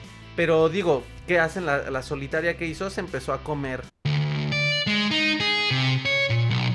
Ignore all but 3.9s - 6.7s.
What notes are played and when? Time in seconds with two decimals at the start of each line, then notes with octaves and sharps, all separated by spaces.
4.05 D2
4.52 D5
4.87 G#3
5.11 D#4
5.40 G#4
5.71 C3
6.05 C#5
6.30 A#2
6.51 B1